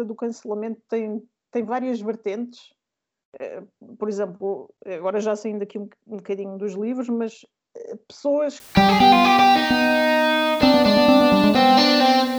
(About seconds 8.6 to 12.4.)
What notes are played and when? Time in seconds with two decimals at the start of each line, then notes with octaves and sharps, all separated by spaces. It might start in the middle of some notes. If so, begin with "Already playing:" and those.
8.77 G3 G4
8.89 G#4
9.00 B3 G4
9.12 F4
9.25 G4
9.39 G4
9.55 D#4
9.70 B3
10.62 C4 D4
10.74 B3
10.85 G#3 D4
10.97 B3
11.08 C4
11.21 B3
11.32 G3
11.44 G#3
11.55 B3 C4
11.78 D4
12.01 C4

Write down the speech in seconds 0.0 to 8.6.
do cancelamento tem, tem várias vertentes. Uh, por exemplo, agora já saindo aqui um, um bocadinho dos livros, mas pessoas